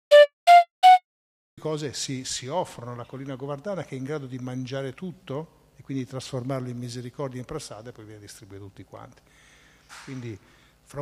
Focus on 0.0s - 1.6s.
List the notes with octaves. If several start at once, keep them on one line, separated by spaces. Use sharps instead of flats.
D5
F5
F#5